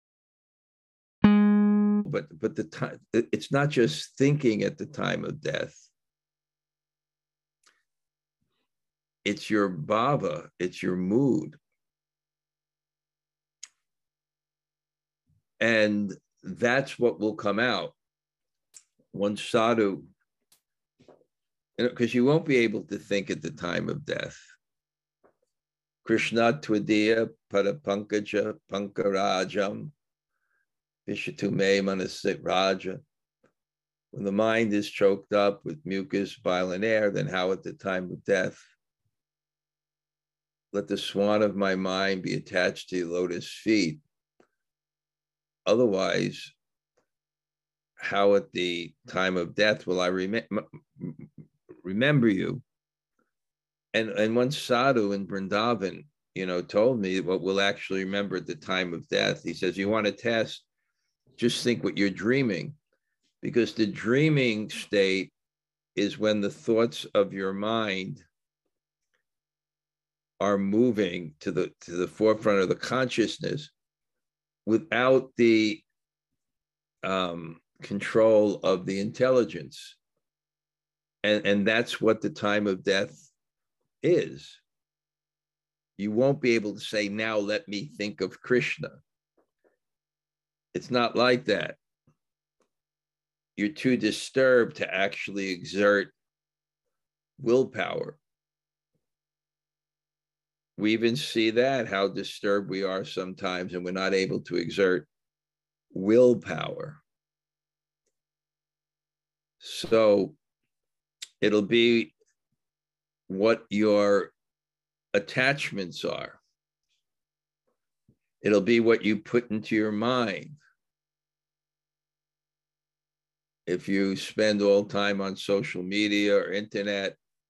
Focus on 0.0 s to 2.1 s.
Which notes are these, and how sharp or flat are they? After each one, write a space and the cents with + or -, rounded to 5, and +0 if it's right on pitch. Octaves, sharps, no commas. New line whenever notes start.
G#3 -5